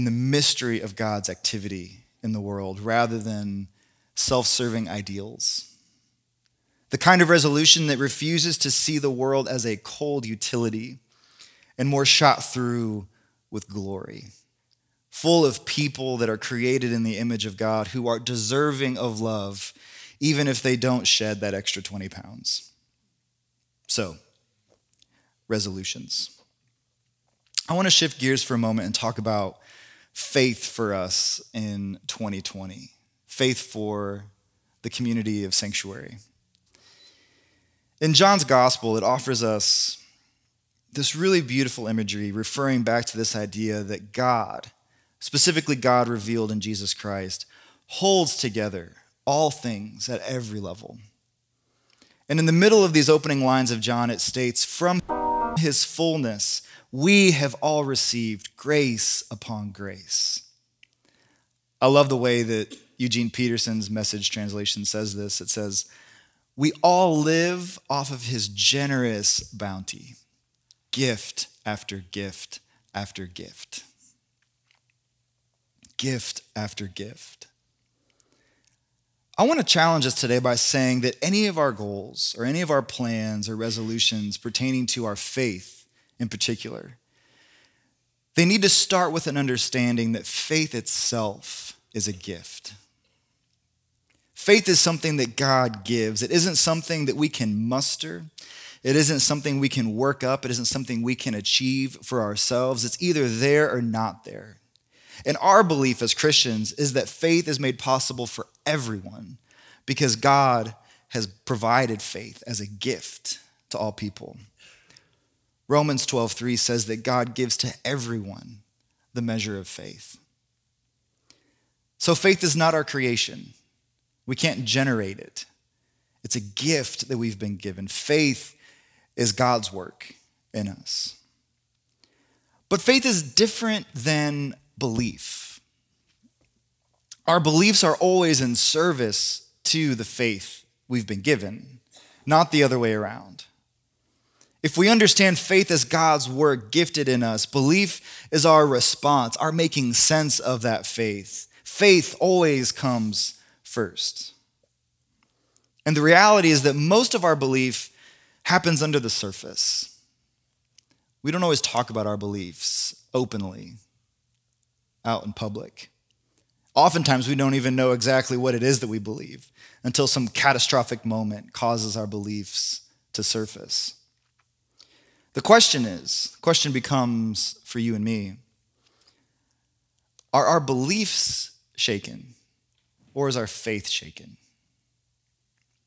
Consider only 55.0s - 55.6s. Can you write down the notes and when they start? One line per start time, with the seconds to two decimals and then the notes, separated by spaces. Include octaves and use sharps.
55.09 G3 B3 D#4
55.40 A#3